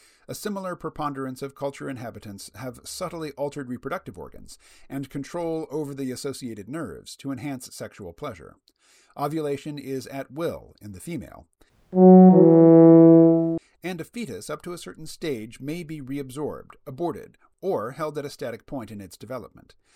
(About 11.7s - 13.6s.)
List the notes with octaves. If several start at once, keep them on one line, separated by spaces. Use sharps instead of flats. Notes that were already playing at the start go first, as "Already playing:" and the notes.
F#3
E3